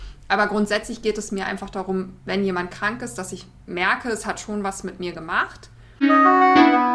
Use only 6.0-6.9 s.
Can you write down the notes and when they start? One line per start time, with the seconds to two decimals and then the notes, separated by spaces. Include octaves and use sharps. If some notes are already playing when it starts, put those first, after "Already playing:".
Already playing: C#4 D#4
6.09 D#5
6.25 F#4
6.41 F#5
6.56 B3 D4 E4
6.72 B3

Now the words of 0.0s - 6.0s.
Aber grundsätzlich geht es mir einfach darum, wenn jemand krank ist, dass ich merke, es hat schon was mit mir gemacht.